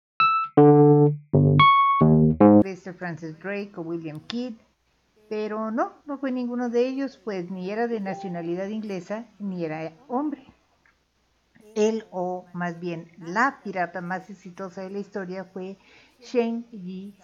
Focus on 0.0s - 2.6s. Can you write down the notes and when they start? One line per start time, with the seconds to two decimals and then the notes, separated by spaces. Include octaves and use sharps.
0.20 E6
0.57 D3
1.34 G1
1.60 C#6
2.01 D#2
2.41 G#2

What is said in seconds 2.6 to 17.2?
vez Sir Francis Drake o William Kidd, pero no, no fue ninguno de ellos, pues ni era de nacionalidad inglesa ni era hombre. Él, o más bien la pirata más exitosa de la historia, fue Shen Yi